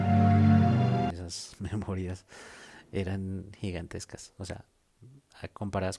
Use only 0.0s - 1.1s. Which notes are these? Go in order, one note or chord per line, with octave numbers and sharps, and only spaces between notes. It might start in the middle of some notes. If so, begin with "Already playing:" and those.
Already playing: G2 D3 F#3 A3 F5
F5
E2 B2 G3